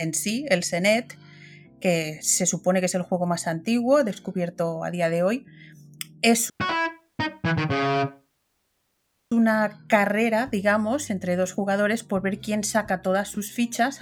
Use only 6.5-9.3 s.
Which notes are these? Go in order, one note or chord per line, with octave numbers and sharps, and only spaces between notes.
F#4
E4
D#4
E3
D#3
C#3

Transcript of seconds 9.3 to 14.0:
una carrera, digamos, entre dos jugadores por ver quién saca todas sus fichas